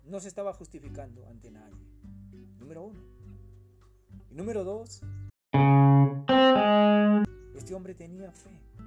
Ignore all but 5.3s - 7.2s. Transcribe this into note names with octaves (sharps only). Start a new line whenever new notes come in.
C#3
C4
G#3